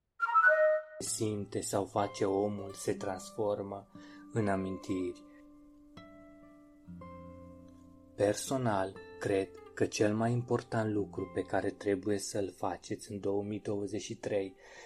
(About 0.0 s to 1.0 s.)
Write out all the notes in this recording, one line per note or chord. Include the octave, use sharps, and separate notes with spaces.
F6
A#5
E6
F#6
D#5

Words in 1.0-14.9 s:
simte sau face omul se transformă în amintiri. Personal, cred că cel mai important lucru pe care trebuie să-l faceți în 2023